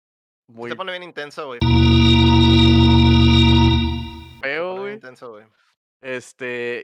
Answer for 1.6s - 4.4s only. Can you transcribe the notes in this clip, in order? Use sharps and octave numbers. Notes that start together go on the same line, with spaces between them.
D#2 B2 A#3 E4 A#5